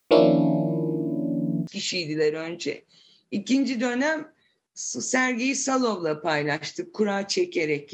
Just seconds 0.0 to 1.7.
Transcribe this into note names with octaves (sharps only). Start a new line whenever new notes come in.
D#3 F3 A#3 C#4 D4 E4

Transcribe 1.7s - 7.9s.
kişiydiler önce. İkinci dönem Sergey Salov'la paylaştık. Kura çekerek